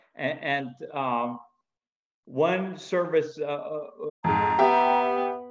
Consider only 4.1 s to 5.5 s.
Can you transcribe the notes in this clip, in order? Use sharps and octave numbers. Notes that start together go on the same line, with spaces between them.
F2 G#2 A#5
B3 G4 E5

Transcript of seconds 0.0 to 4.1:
and, and um one service uh, uh,